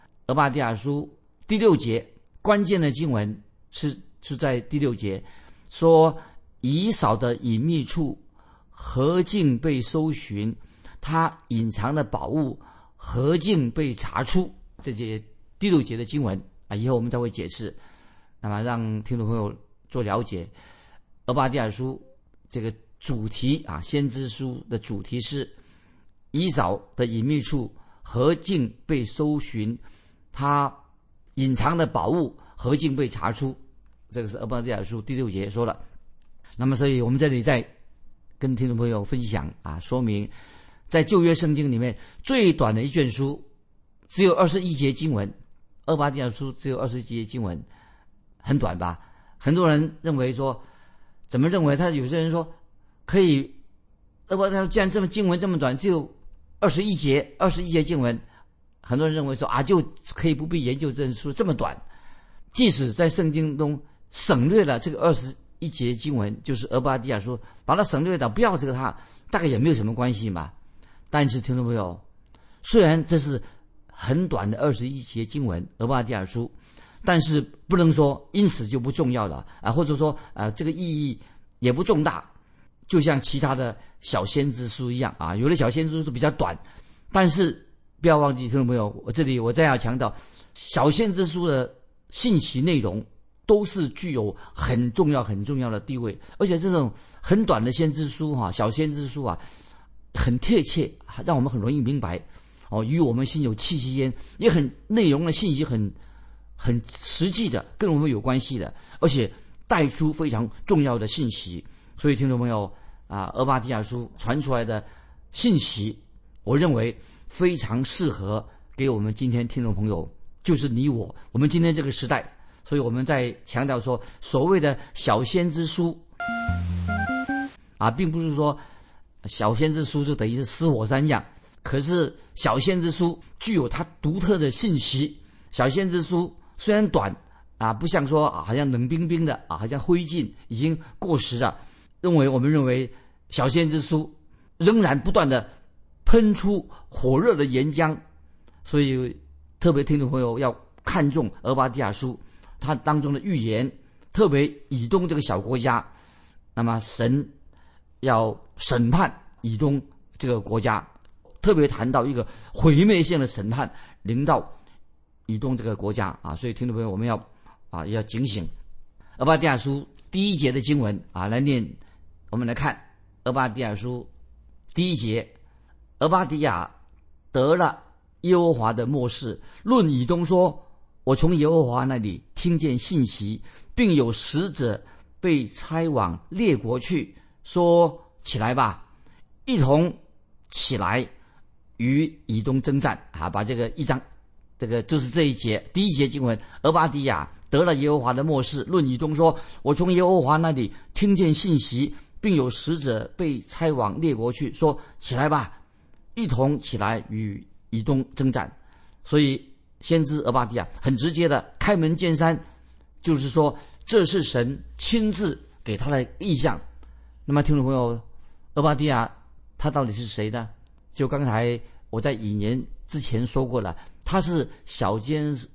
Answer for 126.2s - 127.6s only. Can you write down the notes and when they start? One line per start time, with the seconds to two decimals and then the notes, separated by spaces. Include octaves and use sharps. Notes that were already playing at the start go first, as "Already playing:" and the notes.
Already playing: F5
126.28 A#3
126.48 F2
126.69 F2
126.88 G#3 F5
126.98 G5
127.07 C4 F5
127.28 C#4 G5